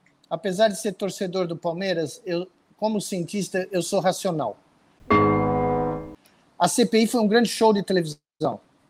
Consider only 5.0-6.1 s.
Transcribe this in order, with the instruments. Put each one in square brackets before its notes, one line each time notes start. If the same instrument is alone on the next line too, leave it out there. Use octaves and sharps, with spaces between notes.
[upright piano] G#1 G#2 C7 [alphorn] B3 [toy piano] G#4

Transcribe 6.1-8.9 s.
A CPI foi um grande show de televisão,